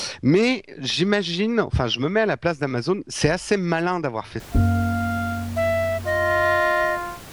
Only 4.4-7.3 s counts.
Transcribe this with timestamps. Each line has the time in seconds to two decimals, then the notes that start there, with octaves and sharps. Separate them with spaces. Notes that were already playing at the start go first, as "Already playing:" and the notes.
4.55 F#2 A#3 F5
5.56 E5
6.05 F4 D#5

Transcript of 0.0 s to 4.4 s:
Mais j'imagine, enfin je me mets à la place d'Amazon, c'est assez malin d'avoir fait